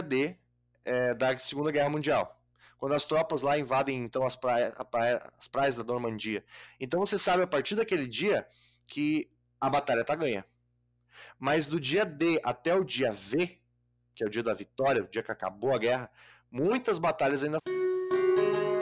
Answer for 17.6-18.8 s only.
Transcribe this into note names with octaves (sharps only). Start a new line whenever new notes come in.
F#4
F#4 G4 F5
G#3 G#4
G#3 F#4 G#4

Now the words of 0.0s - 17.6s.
D é, da Segunda Guerra Mundial quando as tropas lá invadem então as, praia, praia, as praias da Normandia. Então você sabe a partir daquele dia que a batalha está ganha. Mas do dia D até o dia V, que é o dia da vitória, o dia que acabou a guerra, muitas batalhas ainda